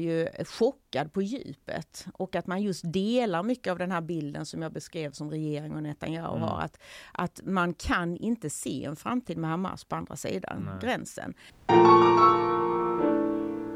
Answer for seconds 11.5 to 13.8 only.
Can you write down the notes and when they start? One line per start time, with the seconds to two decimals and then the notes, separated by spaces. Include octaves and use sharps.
11.69 A#2 F3 A3 G5 A#5
11.85 A5 C#6
12.02 A#5 D6
12.17 C#6 E6
12.98 E3 A3 D4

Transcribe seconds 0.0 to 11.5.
ju chockad på djupet och att man just delar mycket av den här bilden som jag beskrev som regering och Netanyahu mm. har. Att, att man kan inte se en framtid med Hamas på andra sidan Nej. gränsen.